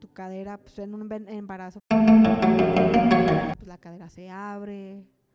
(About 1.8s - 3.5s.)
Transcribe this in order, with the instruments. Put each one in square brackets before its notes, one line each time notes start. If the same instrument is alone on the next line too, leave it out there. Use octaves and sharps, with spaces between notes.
[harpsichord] A3
A3
A2
F#3
F#2
F#2
A#3
F#3 C#5
D#3